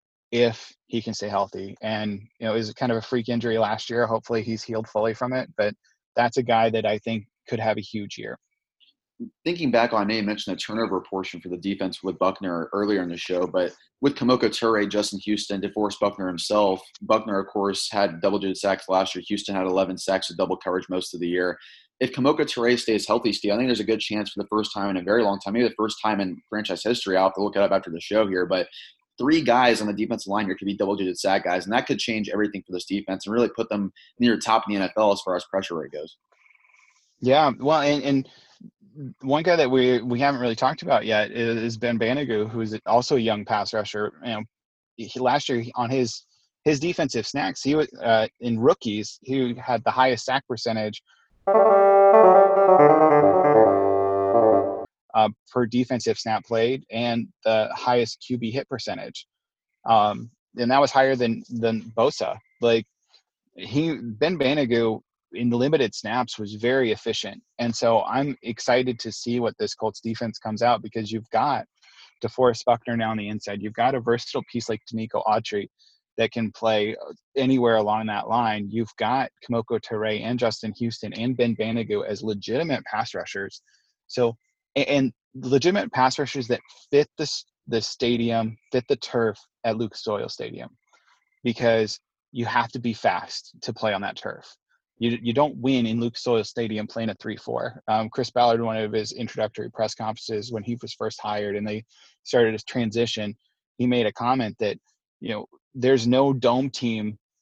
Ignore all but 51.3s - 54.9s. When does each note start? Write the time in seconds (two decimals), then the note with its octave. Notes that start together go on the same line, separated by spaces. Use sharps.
51.47 G3
51.54 A3
51.59 G3
51.65 A3
51.69 G3
52.13 A3
52.23 F#3
52.34 G3
52.56 G3
52.68 F#3
52.78 D3
52.89 D#3
53.00 D#3
53.10 D3
53.22 G2
53.33 F#3
53.44 D3
53.54 A2
53.65 G2
54.33 A#2
54.41 A2
54.51 G2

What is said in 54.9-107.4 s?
uh, per defensive snap played and the highest QB hit percentage, um, and that was higher than than Bosa. Like he Ben Banogu in limited snaps was very efficient. And so I'm excited to see what this Colts defense comes out because you've got DeForest Buckner now on the inside. You've got a versatile piece like Denico Autry that can play uh, anywhere along that line. You've got Kemoko Turay and Justin Houston and Ben Banogu as legitimate pass rushers. So, and legitimate pass rushers that fit the, the stadium, fit the turf at Lucas Oil Stadium because you have to be fast to play on that turf you, you don't win in Lucas Oil Stadium playing a 3 4. Um, Chris Ballard, one of his introductory press conferences when he was first hired and they started his transition, he made a comment that, you know, there's no dome team